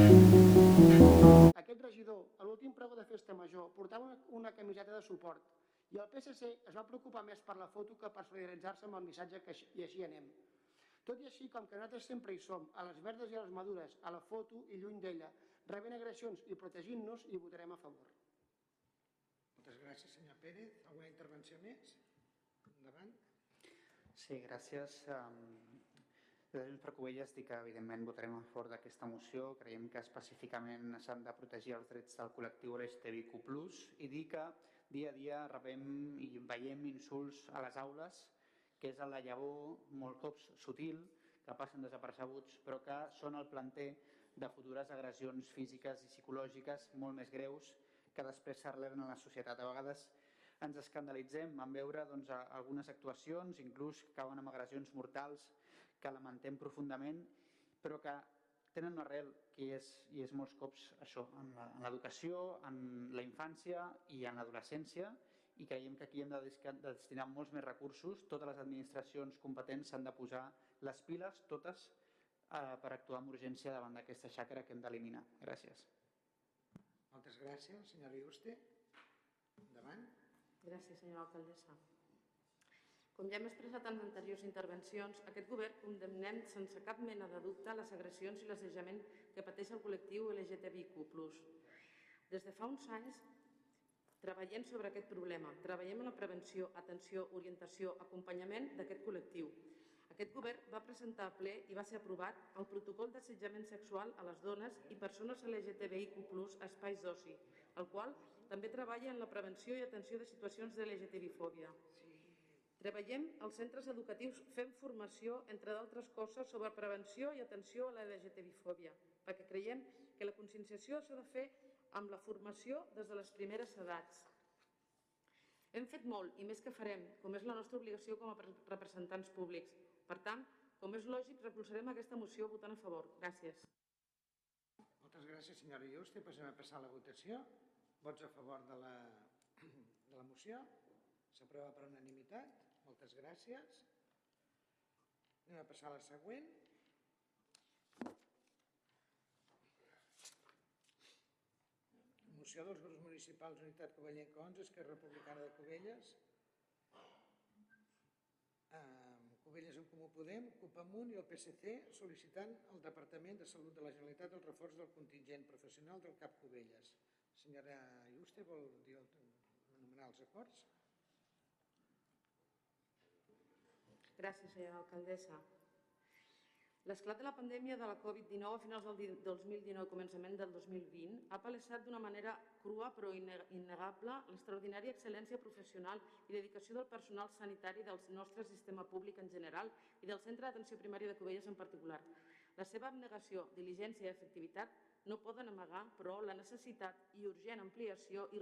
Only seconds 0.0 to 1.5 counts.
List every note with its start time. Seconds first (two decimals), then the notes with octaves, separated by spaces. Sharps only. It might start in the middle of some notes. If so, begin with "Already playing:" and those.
Already playing: G#2
0.09 F#3
0.33 F#3
0.56 F#3
0.78 E3
1.00 E2
1.23 E3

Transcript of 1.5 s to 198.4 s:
aquest regidor, a l'últim pregó de festa major, portava una, una camiseta de suport i el PSC es va preocupar més per la foto que per solidaritzar-se amb el missatge que així, i així anem. Tot i així, com que nosaltres sempre hi som, a les verdes i a les madures, a la foto i lluny d'ella, rebent agressions i protegint-nos, hi votarem a favor. Moltes gràcies, senyor Pérez. Alguna intervenció més? Endavant. Sí, gràcies. Des de per Covelles dic que evidentment votarem a favor d'aquesta moció. Creiem que específicament s'han de protegir els drets del col·lectiu LGTBIQ+, i dir que dia a dia rebem i veiem insults a les aules, que és la llavor, molt cops sutil, que passen desapercebuts, però que són el planter de futures agressions físiques i psicològiques molt més greus que després s'arrelen a la societat. A vegades ens escandalitzem en veure doncs, algunes actuacions, inclús que acaben amb agressions mortals, que lamentem profundament, però que tenen una arrel que és, i és molts cops això, en l'educació, en la infància i en l'adolescència, i creiem que aquí hem de, de destinar molts més recursos, totes les administracions competents s'han de posar les piles, totes, eh, per actuar amb urgència davant d'aquesta xacra que hem d'eliminar. Gràcies. Moltes gràcies, senyora Iuste. Endavant. Gràcies, senyora alcaldessa. Com ja hem expressat en anteriors intervencions, aquest govern condemnem sense cap mena de dubte les agressions i l'assetjament que pateix el col·lectiu LGTBIQ+. Des de fa uns anys treballem sobre aquest problema, treballem en la prevenció, atenció, orientació, acompanyament d'aquest col·lectiu. Aquest govern va presentar a ple i va ser aprovat el protocol d'assetjament sexual a les dones i persones LGTBIQ+, a espais d'oci, el qual també treballa en la prevenció i atenció de situacions de LGTBI-fòbia. Treballem als centres educatius fent formació, entre d'altres coses, sobre prevenció i atenció a la LGTBI-fòbia, perquè creiem que la conscienciació s'ha de fer amb la formació des de les primeres edats. Hem fet molt i més que farem, com és la nostra obligació com a representants públics. Per tant, com és lògic, recolzarem aquesta moció votant a favor. Gràcies. Moltes gràcies, senyora Juste. Passem a passar a la votació. Vots a favor de la, de la moció. S'aprova per unanimitat. Moltes gràcies. Anem a passar a la següent. Moció dels grups municipals Unitat Covellenca 11, Esquerra Republicana de Covelles, Covelles en Comú Podem, CUP Amunt i el PSC sol·licitant al Departament de Salut de la Generalitat el reforç del contingent professional del CAP Covelles. Senyora Juste, vol dir el, anomenar els acords? Gràcies, senyora alcaldessa. L'esclat de la pandèmia de la Covid-19 a finals del 2019 començament del 2020 ha palesat d'una manera crua però innegable l'extraordinària excel·lència professional i dedicació del personal sanitari del nostre sistema públic en general i del Centre d'Atenció Primària de Cubelles en particular. La seva abnegació, diligència i efectivitat no poden amagar, però, la necessitat i urgent ampliació i